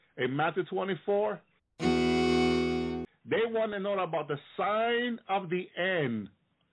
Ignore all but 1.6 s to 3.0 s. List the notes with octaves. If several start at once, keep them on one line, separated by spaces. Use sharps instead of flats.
E2 F#4